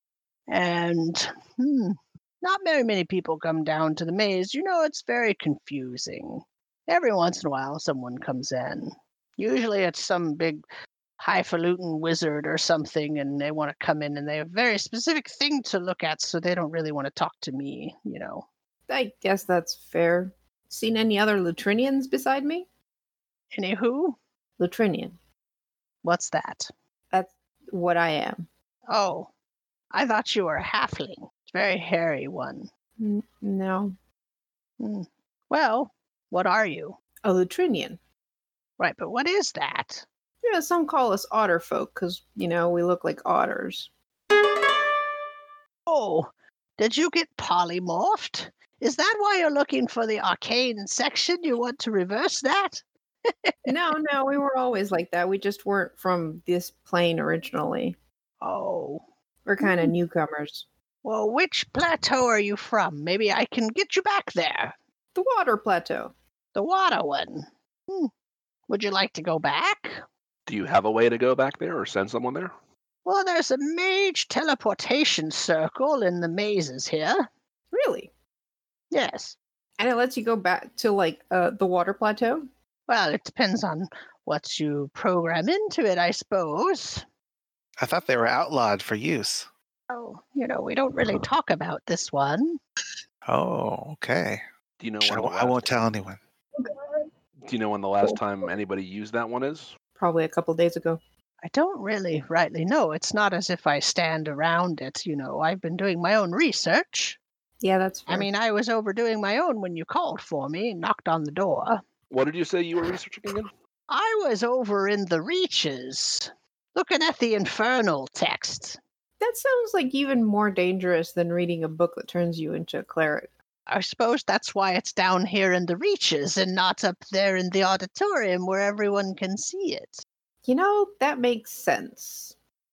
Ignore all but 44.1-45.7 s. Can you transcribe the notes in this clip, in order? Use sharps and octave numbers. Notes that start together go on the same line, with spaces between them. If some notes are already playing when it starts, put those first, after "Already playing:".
G#4
D5
E5
C#5
D5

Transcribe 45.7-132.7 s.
Oh, did you get polymorphed? Is that why you're looking for the arcane section? You want to reverse that? no, no, we were always like that. We just weren't from this plane originally. Oh. We're kind of mm. newcomers. Well, which plateau are you from? Maybe I can get you back there. The water plateau. The water one. Hmm. Would you like to go back? Do you have a way to go back there or send someone there? Well, there's a mage teleportation circle in the mazes here. Really? Yes. And it lets you go back to like uh, the water plateau? Well, it depends on what you program into it, I suppose. I thought they were outlawed for use. Oh, you know, we don't really talk about this one. Oh, okay. Do you know? I, I won't tell anyone. Do you know when the last time anybody used that one is? Probably a couple days ago. I don't really rightly know. It's not as if I stand around it, you know. I've been doing my own research. Yeah, that's fair. I mean, I was overdoing my own when you called for me, knocked on the door. What did you say you were researching again? I was over in the Reaches, looking at the infernal text. That sounds like even more dangerous than reading a book that turns you into a cleric. I suppose that's why it's down here in the Reaches and not up there in the auditorium where everyone can see it. You know, that makes sense.